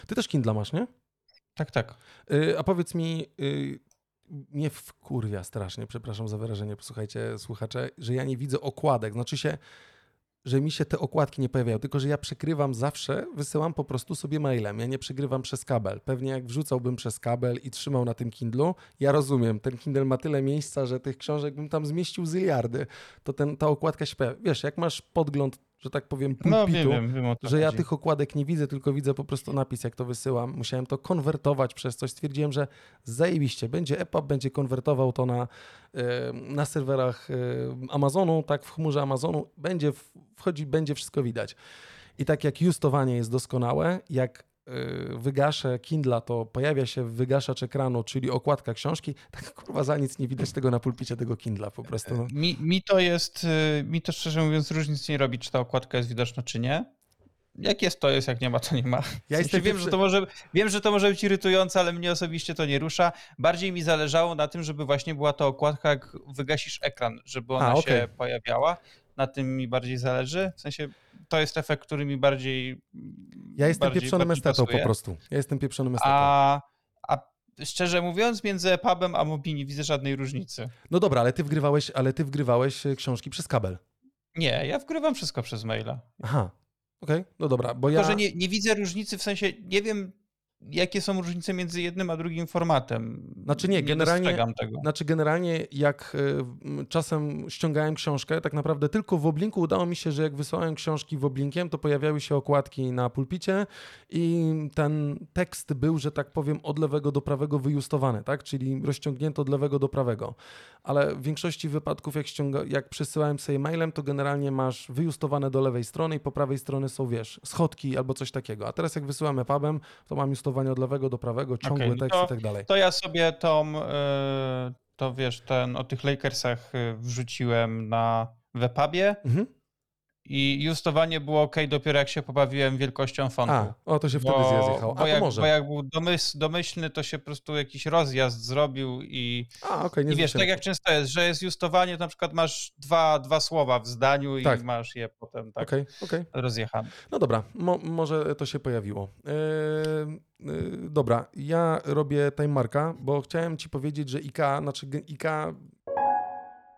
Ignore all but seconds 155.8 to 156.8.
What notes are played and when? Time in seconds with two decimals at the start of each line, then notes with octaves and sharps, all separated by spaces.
155.87 C#5
155.97 G#5
156.06 F#5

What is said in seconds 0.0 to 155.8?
Ty też Kindle masz, nie? Tak, tak. Yy, a powiedz mi, yy, mnie wkurwia strasznie, przepraszam za wyrażenie, posłuchajcie słuchacze, że ja nie widzę okładek. Znaczy się, że mi się te okładki nie pojawiają, tylko że ja przekrywam zawsze, wysyłam po prostu sobie mailem. Ja nie przegrywam przez kabel. Pewnie jak wrzucałbym przez kabel i trzymał na tym Kindlu, ja rozumiem, ten Kindle ma tyle miejsca, że tych książek bym tam zmieścił zyliardy, to ten, ta okładka się pojawia. Wiesz, jak masz podgląd że tak powiem, pulpitu, no, wiem, wiem, wiem że ja tych okładek nie widzę, tylko widzę po prostu napis, jak to wysyłam. Musiałem to konwertować przez coś. Stwierdziłem, że zajebiście, będzie EPUB, będzie konwertował to na, na serwerach Amazonu, tak, w chmurze Amazonu, będzie wchodzi, będzie wszystko widać. I tak jak justowanie jest doskonałe, jak wygaszę Kindla, to pojawia się wygaszacz ekranu, czyli okładka książki, tak kurwa za nic nie widać tego na pulpicie tego Kindla po prostu. No. Mi, mi to jest, y, mi to szczerze mówiąc różnic nie robi, czy ta okładka jest widoczna, czy nie. jak jest, to jest, jak nie ma, to nie ma. Ja sensie wiem, że to może, wiem, że to może być irytujące, ale mnie osobiście to nie rusza. Bardziej mi zależało na tym, żeby właśnie była to okładka, jak wygasisz ekran, żeby ona A, okay. się pojawiała. Na tym mi bardziej zależy. W sensie to jest efekt, który mi bardziej. Ja jestem bardziej pieprzonym estetą po prostu. Ja jestem pieprzonym estetą. A, a szczerze mówiąc, między pubem a Mobi nie widzę żadnej różnicy. No dobra, ale ty wgrywałeś, ale ty wgrywałeś książki przez kabel. Nie, ja wgrywam wszystko przez maila. Aha, okej, okay, no dobra, bo ja... że nie, nie widzę różnicy, w sensie nie wiem, jakie są różnice między jednym a drugim formatem. Znaczy nie, generalnie, nie tego. Znaczy generalnie jak y, czasem ściągałem książkę, tak naprawdę tylko w Oblinku udało mi się, że jak wysłałem książki w Oblinkiem, to pojawiały się okładki na pulpicie i ten tekst był, że tak powiem, od lewego do prawego wyjustowany, tak? Czyli rozciągnięto od lewego do prawego. Ale w większości wypadków, jak, ściąga, jak przesyłałem sobie mailem, to generalnie masz wyjustowane do lewej strony i po prawej stronie są, wiesz, schodki albo coś takiego. A teraz jak wysyłamy pubem, to mam już od lewego do prawego, ciągły okay, tekst to, i tak dalej. To ja sobie tą, e, to wiesz, ten o tych Lakersach e, wrzuciłem na webpubie. Mhm. I justowanie było ok dopiero jak się pobawiłem wielkością fontu. A, o to się wtedy bo, zjechał. A, bo, jak, może. bo jak był domysł, domyślny, to się po prostu jakiś rozjazd zrobił i, A, okay, nie i wiesz, tak jak często jest, że jest justowanie, to na przykład masz dwa, dwa słowa w zdaniu tak. i masz je potem tak okay, okay. rozjechane. No dobra, mo, może to się pojawiło. Yy, dobra, ja robię time marka, bo chciałem ci powiedzieć, że IK, znaczy IK,